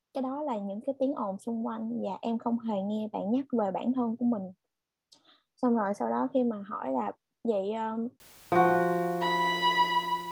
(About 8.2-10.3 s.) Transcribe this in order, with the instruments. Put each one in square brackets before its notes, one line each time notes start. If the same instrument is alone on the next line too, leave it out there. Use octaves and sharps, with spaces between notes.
[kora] F3 F#4
[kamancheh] B5